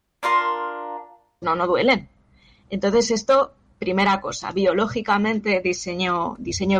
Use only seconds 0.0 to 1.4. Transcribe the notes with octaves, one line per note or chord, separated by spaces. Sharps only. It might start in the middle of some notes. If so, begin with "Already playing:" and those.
D4 F4 A#4 C6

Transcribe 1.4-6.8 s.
no, no duelen. Entonces esto, primera cosa, biológicamente diseño, diseño